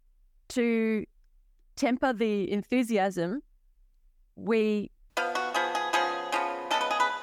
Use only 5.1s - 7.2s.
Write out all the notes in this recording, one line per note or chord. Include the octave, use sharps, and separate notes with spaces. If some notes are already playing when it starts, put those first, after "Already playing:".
F3 B3 F5
F#4
F3 B3 G#4
G#4
C#3 F3 B3 G#4
C#3 F3 B3
C#3 G#3 B3 A4
B4
G#4
B4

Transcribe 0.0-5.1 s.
To temper the enthusiasm, we